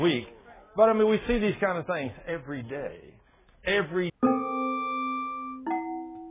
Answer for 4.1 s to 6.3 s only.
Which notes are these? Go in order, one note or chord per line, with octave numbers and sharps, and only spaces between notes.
C4 A4 A#4 G5 D6
E4 F#5